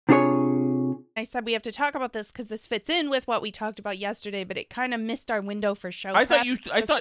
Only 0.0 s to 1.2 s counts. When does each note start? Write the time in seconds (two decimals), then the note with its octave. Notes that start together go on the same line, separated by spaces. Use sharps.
0.09 C3 D4 F4 G#4 C#5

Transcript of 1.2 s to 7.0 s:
I said we have to talk about this because this fits in with what we talked about yesterday, but it kind of missed our window for show. I thought you. I thought